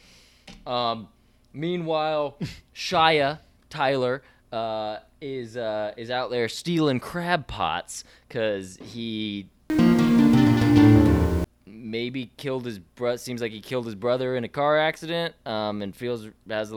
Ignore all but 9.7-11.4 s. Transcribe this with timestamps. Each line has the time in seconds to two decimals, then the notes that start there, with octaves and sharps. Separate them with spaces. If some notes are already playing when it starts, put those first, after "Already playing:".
Already playing: D#4
9.79 F3 A#3
9.99 D#3 A#3
10.18 D3 D4
10.33 C3 D4
10.47 A#2
10.57 A#2 D4
10.76 A2 D4
10.95 D#2
11.06 F2
11.14 D#2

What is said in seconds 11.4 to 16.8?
maybe killed his bro. Seems like he killed his brother in a car accident, um, and feels has a